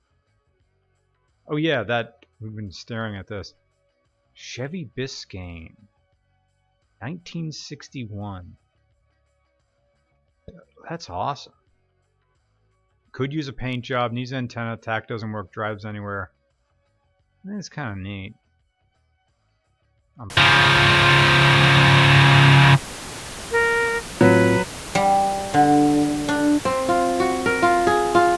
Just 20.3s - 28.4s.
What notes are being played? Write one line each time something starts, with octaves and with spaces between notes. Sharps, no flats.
C#3 F3
A#4
A2 F#3 C4 F4 B4
G3
D3
D4
C4
F4
F#4
A#4
F4
G#4
F4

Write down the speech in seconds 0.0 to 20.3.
Oh, yeah, that. We've been staring at this. Chevy Biscayne. 1961. That's awesome. Could use a paint job, needs antenna, tach doesn't work, drives anywhere. It's kind of neat. I'm